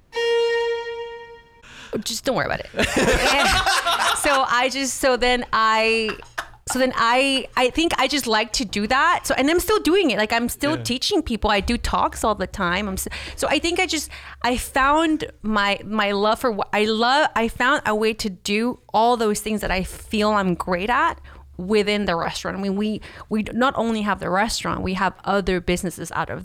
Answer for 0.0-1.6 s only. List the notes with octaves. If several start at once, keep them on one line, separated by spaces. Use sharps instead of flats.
A#4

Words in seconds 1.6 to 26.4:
just don't worry about it. so I just so then I so then I I think I just like to do that. So and I'm still doing it. Like I'm still teaching people. I do talks all the time. I'm s- so I think I just I found my my love for what I love. I found a way to do all those things that I feel I'm great at within the restaurant. I mean, we we not only have the restaurant, we have other businesses out of